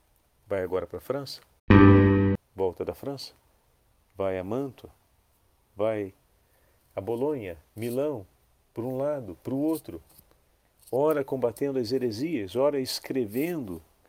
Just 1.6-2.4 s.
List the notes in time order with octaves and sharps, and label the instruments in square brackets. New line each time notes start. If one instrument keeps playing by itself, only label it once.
[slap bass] G2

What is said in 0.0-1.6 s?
Vai agora para a França?